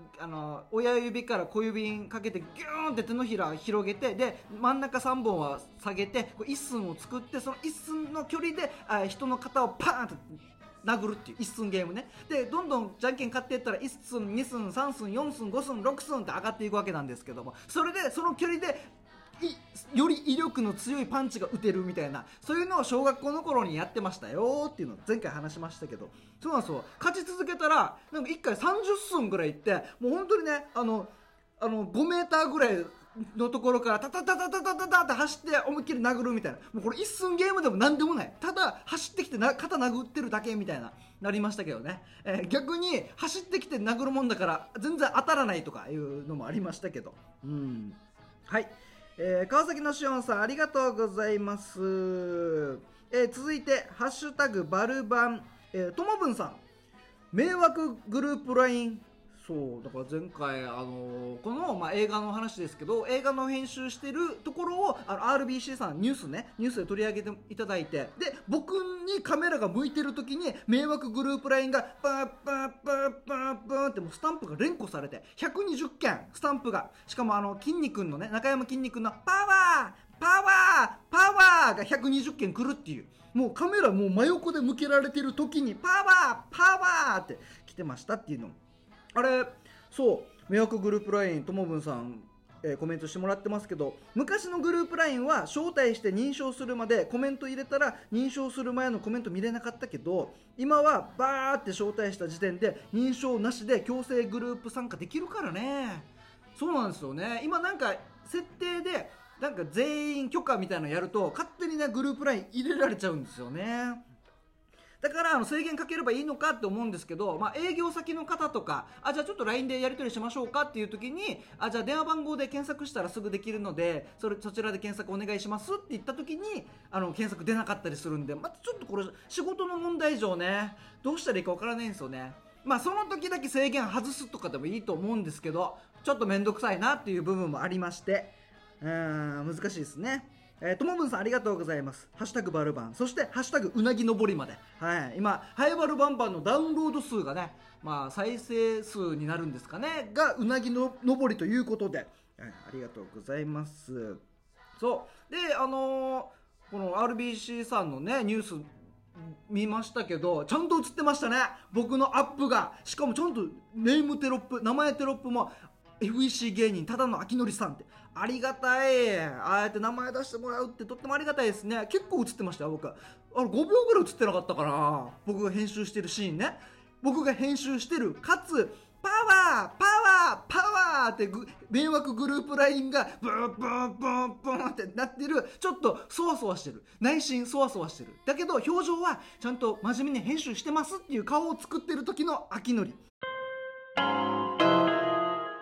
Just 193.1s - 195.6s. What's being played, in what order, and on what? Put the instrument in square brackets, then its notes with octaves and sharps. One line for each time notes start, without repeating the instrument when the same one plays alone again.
[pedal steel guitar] C5
[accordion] G#2 F#3 [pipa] C#4 [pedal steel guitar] F5 B5 C6
[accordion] C3 F3 [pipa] E4 D#5 E5 [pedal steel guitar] B4 C6
[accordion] F3 [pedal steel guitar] G#4 A#4